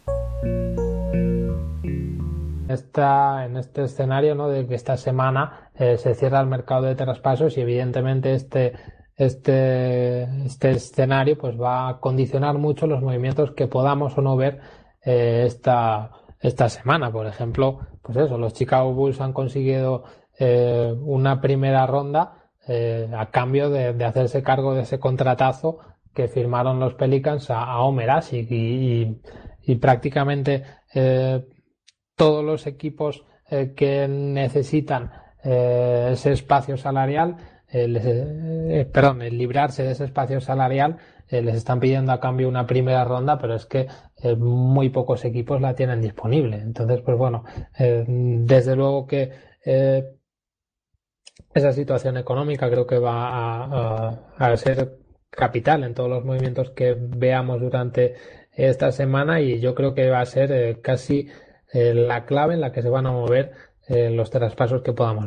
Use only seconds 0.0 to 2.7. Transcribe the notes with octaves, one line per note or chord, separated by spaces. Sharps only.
A#1 C#5
A#2 F3
A#1 A#4
A#2 F3
D#2
C#3 F3
D#2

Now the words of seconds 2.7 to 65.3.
esta en este escenario no de que esta semana eh, se cierra el mercado de traspasos y evidentemente este este este escenario pues va a condicionar mucho los movimientos que podamos o no ver esta esta semana por ejemplo pues eso los Chicago Bulls han conseguido eh, una primera ronda eh, a cambio de, hacerse cargo de ese contratazo que firmaron los Pelicans a, a Omer y, y, prácticamente eh, todos los equipos que necesitan ese espacio salarial les, perdón, el librarse de ese espacio salarial, les están pidiendo a cambio una primera ronda, pero es que muy pocos equipos la tienen disponible. Entonces, pues bueno, desde luego que esa situación económica creo que va a, ser capital en todos los movimientos que veamos durante esta semana y yo creo que va a ser eh, casi eh, la clave en la que se van a mover eh, los traspasos que podamos